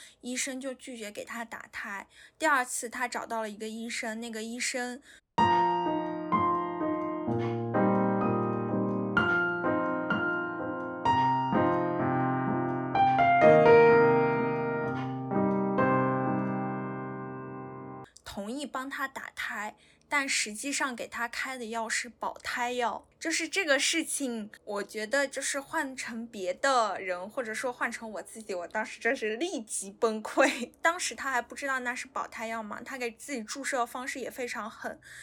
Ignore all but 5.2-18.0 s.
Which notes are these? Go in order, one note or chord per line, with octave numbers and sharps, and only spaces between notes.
F3 A#5
D#4
F3 C6
D#4
A#2
G3 C4 D#4
A#2 D#6
G3 C4 D#4
F3 F6
C4 D#4
F3 F6
C4 D#4
C3 A#5
F3 C4 D#4
C3
F3 C4 D#4
C3 G5
F5
D#3 A#3 D#5
A#4
C3
D#3 A#3
C3
G3 D#4
C3 C5
G3 D#4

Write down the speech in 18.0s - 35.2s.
同意帮他打胎。但实际上给他开的药是保胎药，就是这个事情，我觉得就是换成别的人，或者说换成我自己，我当时真是立即崩溃。当时他还不知道那是保胎药嘛，他给自己注射的方式也非常狠，